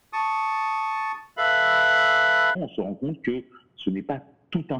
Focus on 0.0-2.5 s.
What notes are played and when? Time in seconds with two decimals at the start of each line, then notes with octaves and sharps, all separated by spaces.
0.13 A5 C#6 D#6
1.37 A4 B4 E5 F5 B5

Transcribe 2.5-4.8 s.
on se rend compte que ce n'est pas tout un